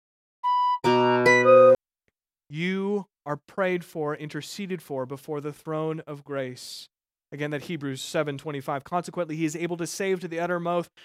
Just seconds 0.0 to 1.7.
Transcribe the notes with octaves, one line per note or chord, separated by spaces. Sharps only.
B5
B2 B3 A#5 D6
B4 B6
C5 D#6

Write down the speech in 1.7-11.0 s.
you are prayed for, interceded for before the throne of grace. Again, that Hebrews 7:25. Consequently, he is able to save to the uttermost